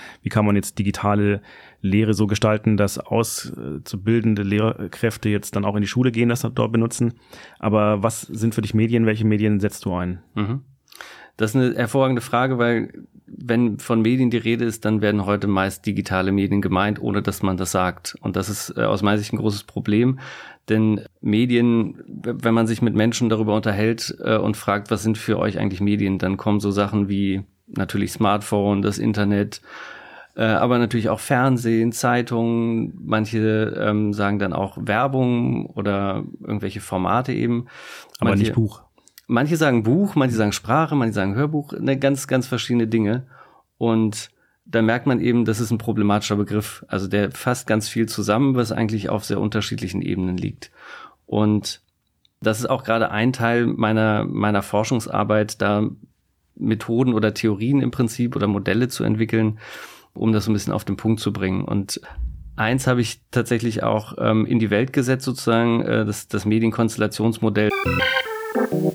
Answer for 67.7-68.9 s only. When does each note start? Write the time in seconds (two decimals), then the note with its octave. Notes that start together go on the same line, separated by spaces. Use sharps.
67.71 G4 D6
67.85 F2 C3 B4 E6
67.99 C5 G5 A#5 C6 F#6 G6
68.25 A4
68.55 A3 B3 C4 G4 A4
68.72 D#3 F#3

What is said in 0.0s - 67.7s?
wie kann man jetzt digitale Lehre so gestalten, dass auszubildende Lehrkräfte jetzt dann auch in die Schule gehen, das dort benutzen. Aber was sind für dich Medien? Welche Medien setzt du ein? Mhm. Das ist eine hervorragende Frage, weil wenn von Medien die Rede ist, dann werden heute meist digitale Medien gemeint, ohne dass man das sagt. Und das ist äh, aus meiner Sicht ein großes Problem, denn Medien, wenn man sich mit Menschen darüber unterhält äh, und fragt, was sind für euch eigentlich Medien, dann kommen so Sachen wie natürlich Smartphone, das Internet, äh, aber natürlich auch Fernsehen, Zeitungen, manche ähm, sagen dann auch Werbung oder irgendwelche Formate eben. Aber manche, nicht Buch manche sagen Buch, manche sagen Sprache, manche sagen Hörbuch, ne, ganz, ganz verschiedene Dinge. Und da merkt man eben, das ist ein problematischer Begriff. Also der fasst ganz viel zusammen, was eigentlich auf sehr unterschiedlichen Ebenen liegt. Und das ist auch gerade ein Teil meiner, meiner Forschungsarbeit, da Methoden oder Theorien im Prinzip oder Modelle zu entwickeln, um das so ein bisschen auf den Punkt zu bringen. Und Eins habe ich tatsächlich auch ähm, in die Welt gesetzt, sozusagen, äh, das, das Medienkonstellationsmodell,